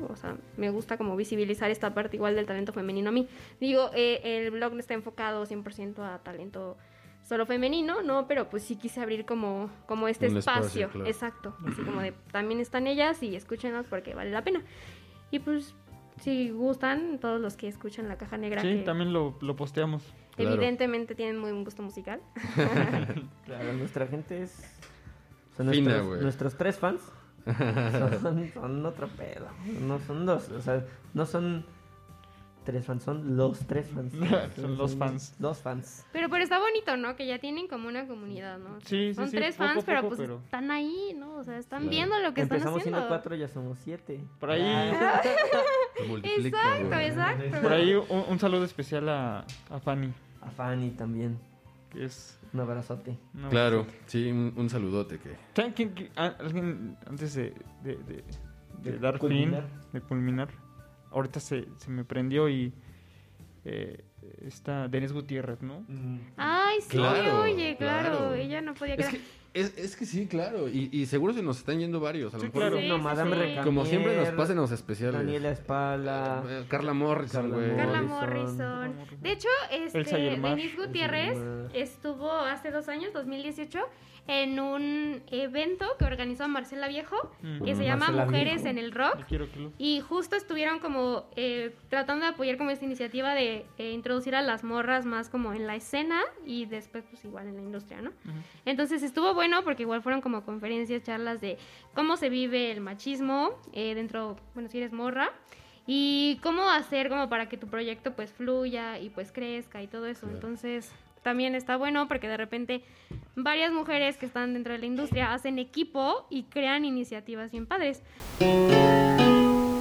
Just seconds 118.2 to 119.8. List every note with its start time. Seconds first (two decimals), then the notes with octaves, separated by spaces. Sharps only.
118.41 F#3
118.69 C#3 A4
119.18 B3 G#4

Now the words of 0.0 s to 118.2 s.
O sea, me gusta como visibilizar esta parte igual del talento femenino a mí. Digo, eh, el blog no está enfocado 100% a talento solo femenino, ¿no? Pero pues sí quise abrir como, como este Un espacio, espacio. claro. Exacto. Así como de, también están ellas y escúchenlas porque vale la pena. Y pues, si gustan, todos los que escuchan La Caja Negra, Sí, que también lo, lo posteamos. Claro. evidentemente tienen muy buen gusto musical. Claro, nuestra gente es. Son Fina, nuestros tres fans. Son, son otro pedo. No son dos. O sea, no son tres fans, son los tres fans. Son los fans. Dos fans. Pero, pero está bonito, ¿no? Que ya tienen como una comunidad, ¿no? Sí, sí, Son sí, tres poco fans, pero pues pero- están ahí, ¿no? O sea, están Claro. viendo lo que están Empezamos haciendo. siendo cuatro, ya somos siete. Por ahí, multiplica, Exacto, güey. exacto. por ahí un, un saludo especial a, a Fanny, A Fanny también. que es... Un abrazote. Claro, sí, un, un saludote que... ¿Saben quién- quién- ah, alguien antes de, de, de- de De dar culminar. fin, de culminar, ahorita se, se me prendió y eh, está Denise Gutiérrez, ¿no? Ay, sí, Claro, oye, claro. claro. Ella no podía Es quedar. que, es, es que sí, claro. Y, y seguro se nos están yendo varios. A lo Sí, mejor claro. Sí, no, Madame sí. Recamier, Como siempre nos pasan los especiales. Daniela Espala. Eh, Carla Morrison, Carla güey. Carla Morrison. Morrison. De hecho, este. Denise Gutiérrez estuvo hace dos años, 2018, en un evento que organizó Marcela Viejo, que Mm. se llama Marcela Mujeres Viejo. en el Rock. Yo quiero que lo... Y justo estuvieron como eh, tratando de apoyar como esta iniciativa de eh, introducir a las morras más como en la escena y después pues igual en la industria, ¿no? Entonces estuvo bueno porque igual fueron como conferencias, charlas de cómo se vive el machismo eh, dentro, bueno, si eres morra. Y cómo hacer como para que tu proyecto pues fluya y pues crezca y todo eso. Entonces también está bueno porque de repente varias mujeres que están dentro de la industria hacen equipo y crean iniciativas bien padres.